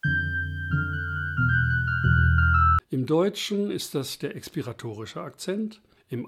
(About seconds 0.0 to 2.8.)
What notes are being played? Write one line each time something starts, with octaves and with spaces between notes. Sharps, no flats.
F2 D3 G6
F2 D3 F6
F#6
F#6
E2 B2 F6
G6
F#6
F#6
F6
E2 B2 F#6
F6
E6